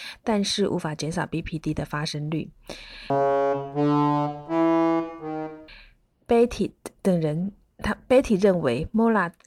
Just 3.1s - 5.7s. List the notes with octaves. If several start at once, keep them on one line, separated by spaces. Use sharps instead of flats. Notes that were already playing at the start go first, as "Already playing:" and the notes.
Already playing: C#3
D3
E3
D#3